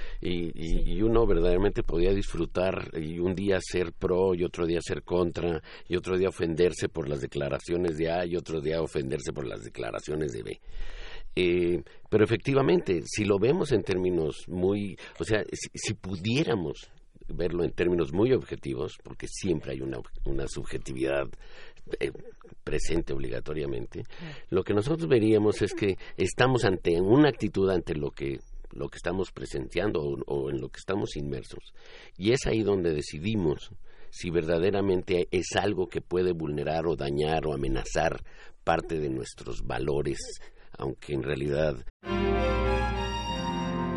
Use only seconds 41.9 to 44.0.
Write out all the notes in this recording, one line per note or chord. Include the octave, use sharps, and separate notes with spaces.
A#1 G#2 G3 F4
C5
G#5
A#5
G1 F2 C3 F3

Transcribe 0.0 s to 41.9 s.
y, y, uno verdaderamente podía disfrutar y un día ser pro y otro día ser contra, y otro día ofenderse por las declaraciones de A y otro día ofenderse por las declaraciones de B. Eh, pero efectivamente, si lo vemos en términos muy, o sea, si pudiéramos verlo en términos muy objetivos, porque siempre hay una, una subjetividad eh, presente obligatoriamente, lo que nosotros veríamos es que estamos ante una actitud ante lo que lo que estamos presenciando o, o en lo que estamos inmersos. Y es ahí donde decidimos si verdaderamente es algo que puede vulnerar o dañar o amenazar parte de nuestros valores aunque en realidad